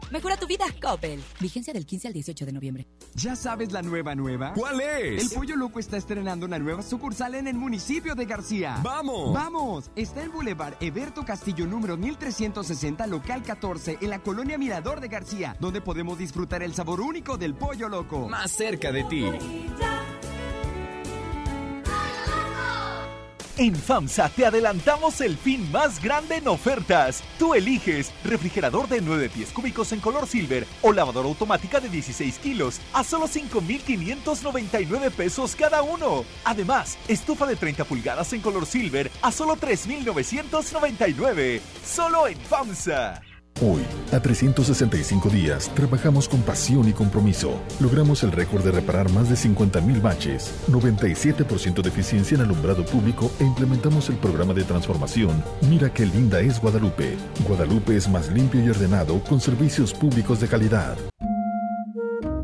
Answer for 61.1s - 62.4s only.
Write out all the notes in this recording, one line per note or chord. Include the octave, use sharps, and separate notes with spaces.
G#3 A3 F5
A#4
C2 F2 D#4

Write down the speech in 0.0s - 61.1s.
Mejora tu vida, Coppel. Vigencia del 15 al 18 de noviembre. ¿Ya sabes la nueva nueva? ¿Cuál es? El Pollo Loco está estrenando una nueva sucursal en el municipio de García. ¡Vamos! ¡Vamos! Está en Boulevard Eberto Castillo número 1360, local 14, en la colonia Mirador de García, donde podemos disfrutar el sabor único del Pollo Loco. Más cerca de ti. En FAMSA te adelantamos el fin más grande en ofertas. Tú eliges refrigerador de 9 pies cúbicos en color silver o lavadora automática de 16 kilos a solo 5,599 pesos cada uno. Además, estufa de 30 pulgadas en color silver a solo 3,999. Solo en FAMSA. Hoy, a 365 días, trabajamos con pasión y compromiso. Logramos el récord de reparar más de 50.000 baches, 97% de eficiencia en alumbrado público e implementamos el programa de transformación Mira qué linda es Guadalupe. Guadalupe es más limpio y ordenado con servicios públicos de calidad.